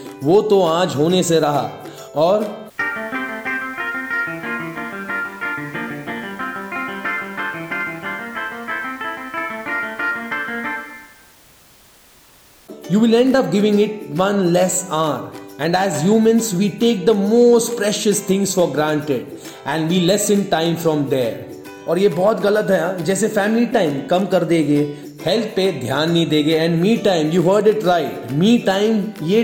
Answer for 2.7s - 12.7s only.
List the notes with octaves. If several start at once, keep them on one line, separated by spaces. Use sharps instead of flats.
D4 G4 A#4
A3
C4 G4 C5
A3
C4 G4 C5
C4
F4 A#4
C4
F4 A#4
E3
A#3 D4 F4
E3
A#3 D4 F4
G3
D4 F4 A#4
G3
D4 F4 A#4
D3
F3 A#3 D4
D3
F3 A#3 D4
G3
C4 F4
G3
C4 F4
G3
D4 F4 A4 C5
G3
D4 F4 A4 C5
E3
G3 D4 F4 C5
E3
G3 D4 F4 C5
A#3
E4 A4 C5
A#3
E4 A4 C5
C4
E4 A4
C4
E4 A4
A3
D4 F4 A#4
A3
D4 F4 A#4
A#3
D4 A4 C5
A#3
D4 A4 C5